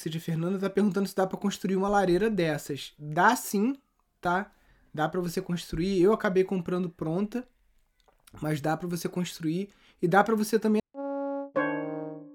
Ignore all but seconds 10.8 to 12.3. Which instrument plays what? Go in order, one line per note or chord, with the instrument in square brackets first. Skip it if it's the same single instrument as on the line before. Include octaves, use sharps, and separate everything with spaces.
[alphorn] C#4
[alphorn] D#3 [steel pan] D4 C5 C#5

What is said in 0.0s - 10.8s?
seja Fernanda, está perguntando se dá para construir uma lareira dessas. Dá sim, tá? Dá para você construir. Eu acabei comprando pronta, mas dá para você construir e dá para você também